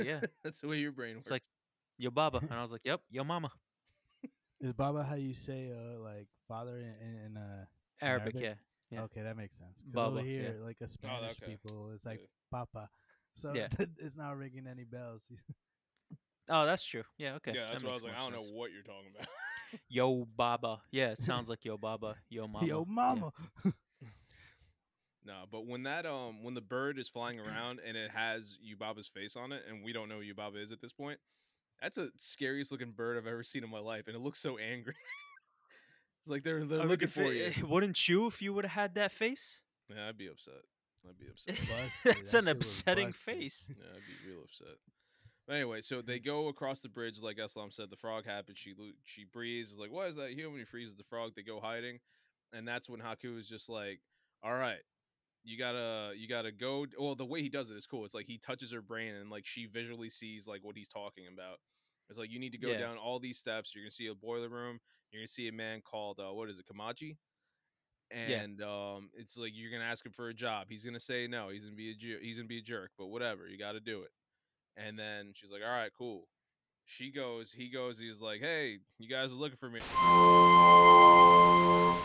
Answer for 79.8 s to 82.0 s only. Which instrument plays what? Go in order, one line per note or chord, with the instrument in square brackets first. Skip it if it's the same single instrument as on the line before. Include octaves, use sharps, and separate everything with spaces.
[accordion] F2 [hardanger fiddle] C6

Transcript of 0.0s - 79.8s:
Yeah, That's the way your brain works. it's like Yo Baba, and I was like, Yep, Yo Mama. Is Baba how you say uh like father in, in, in uh Arabic, Arabic? yeah. Yeah. Okay, that makes sense. 'Cause Baba, over here, yeah. like a Spanish okay. people, it's like Yeah. Papa. So Yeah. it's not ringing any bells. Oh, that's true. Yeah, okay. yeah, that that's what I was like. I don't sense. know what you're talking about. Yo Baba. Yeah, it sounds like Yo Baba. Yo Mama. Yo, Yeah. mama. no, but when that um when the bird is flying around and it has Yubaba's face on it, and we don't know who Yubaba is at this point, that's the scariest looking bird I've ever seen in my life, and it looks so angry. it's like they're they're I mean, looking for it- you. Eh, wouldn't you if you would have had that face? Yeah, I'd be upset. I'd be upset. Busted. That's That an upsetting face. Yeah, I'd be real upset. But anyway, so they go across the bridge, like Islam said. The frog happens. She lo- she breathes. Is like, what is that human? He freezes the frog. They go hiding, and that's when Haku is just like, all right, you gotta you gotta go. Well, the way he does it is cool. It's like he touches her brain, and like she visually sees like what he's talking about, It's like you need to go Yeah. down all these steps. You're gonna see a boiler room. You're gonna see a man called uh, what is it, Kamaji? And um, it's like you're gonna ask him for a job. He's gonna say no. He's gonna be a jer- he's gonna be a jerk. But whatever, you got to do it. And then she's like, all right, cool. She goes, he goes, he's like, hey, you guys are looking for me.